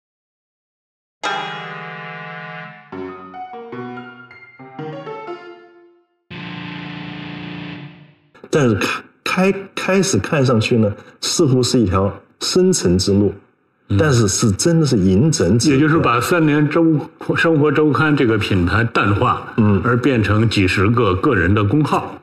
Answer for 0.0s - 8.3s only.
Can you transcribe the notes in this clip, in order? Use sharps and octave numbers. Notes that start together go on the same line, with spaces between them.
D3 E3 G3 G#3 G#4
F#2
D#6
F#5
A#3
B2
F6
C7
C3
D#3
C#5
A4
F4
D3 F3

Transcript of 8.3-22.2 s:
但是开开开始看上去呢，似乎是一条生存之路，但是是真的是饮鸩止渴。也就是把三联周生活周刊这个品牌淡化，嗯，而变成几十个个人的公号。